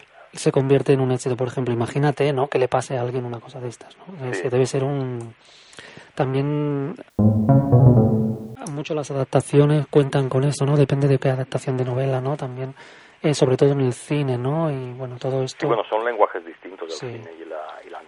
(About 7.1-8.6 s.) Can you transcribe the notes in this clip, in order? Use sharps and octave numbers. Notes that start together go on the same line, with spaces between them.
G#2
A2
C#3
B2
C#3
B2
A2